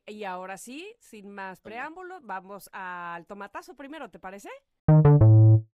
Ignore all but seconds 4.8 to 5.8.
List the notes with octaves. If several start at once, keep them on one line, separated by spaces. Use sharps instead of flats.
D#3
D3
A2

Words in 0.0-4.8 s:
Y ahora sí, sin más preámbulos, vamos al tomatazo primero, ¿te parece?